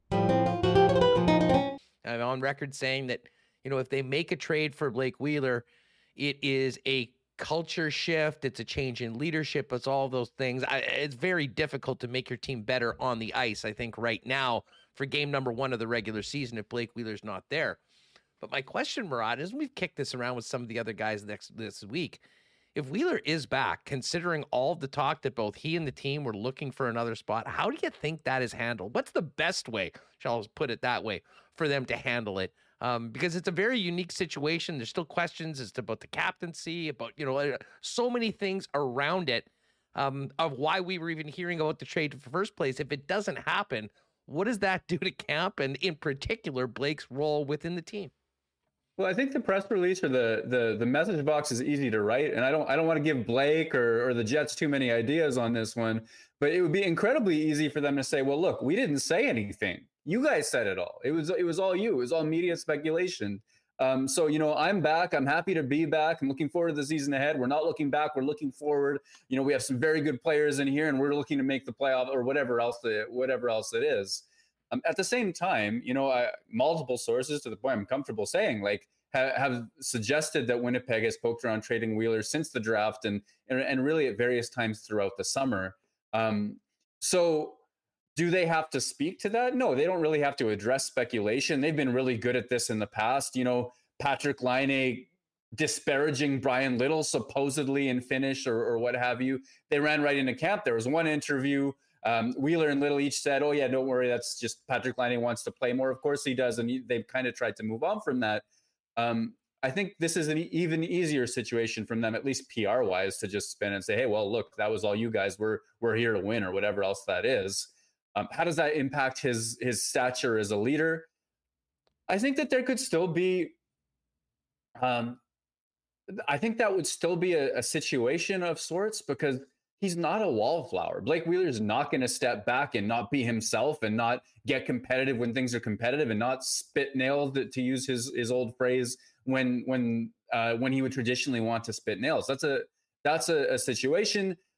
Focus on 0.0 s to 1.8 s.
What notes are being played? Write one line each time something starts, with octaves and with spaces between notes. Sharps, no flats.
A2 F3 G3
C4
F4
A2 F3 F#4
G4
C#5
C5
B4
A#2 F3 F4
D#4
D#4
C4
C#4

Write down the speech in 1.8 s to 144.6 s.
I'm on record saying that, you know, if they make a trade for Blake Wheeler, it is a culture shift, it's a change in leadership, it's all those things. I, it's very difficult to make your team better on the ice. I think right now for game number one of the regular season if Blake Wheeler's not there. But my question, Murat, is we've kicked this around with some of the other guys next this week. If Wheeler is back, considering all the talk that both he and the team were looking for another spot, how do you think that is handled? What's the best way, shall I put it that way, for them to handle it? Um, because it's a very unique situation. There's still questions as to about the captaincy, about you know, uh, so many things around it um, of why we were even hearing about the trade in the first place. If it doesn't happen, what does that do to camp and in particular Blake's role within the team? Well, I think the press release or the the the message box is easy to write, and I don't I don't want to give Blake or or the Jets too many ideas on this one, but it would be incredibly easy for them to say, "Well, look, we didn't say anything. You guys said it all. It was it was all you. It was all media speculation." Um, so you know, I'm back. I'm happy to be back. I'm looking forward to the season ahead. We're not looking back. We're looking forward. You know, we have some very good players in here, and we're looking to make the playoff or whatever else the whatever else it is. Um, at the same time, you know, I, multiple sources to the point I'm comfortable saying, like, ha- have suggested that Winnipeg has poked around trading Wheeler since the draft and and, and really at various times throughout the summer. Um, so, do they have to speak to that? No, they don't really have to address speculation. They've been really good at this in the past. You know, Patrick Laine disparaging Bryan Little supposedly in Finnish or, or what have you. They ran right into camp. There was one interview um, Wheeler and Little each said, "Oh yeah, don't worry, that's just Patrick Laine wants to play more. Of course he does." And he, they've kind of tried to move on from that. Um, I think this is an even easier situation from them, at least PR wise, to just spin and say, "Hey, well, look, that was all you guys. We're we're here to win, or whatever else that is." Um, how does that impact his his stature as a leader? I think that there could still be. Um, I think that would still be a, a situation of sorts because he's not a wallflower. Blake Wheeler is not going to step back and not be himself and not get competitive when things are competitive and not spit nails to use his his old phrase when when uh, when he would traditionally want to spit nails. That's a that's a, a situation.